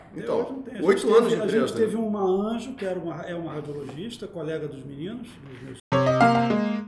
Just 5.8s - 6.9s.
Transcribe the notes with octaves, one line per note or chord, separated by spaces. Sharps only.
C3 C#5
D#5
A#3 F5
F5
G#3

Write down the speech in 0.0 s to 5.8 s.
então. A oito anos de A empresa. gente teve uma anjo, que era uma, é uma radiologista, colega dos meninos, dos meus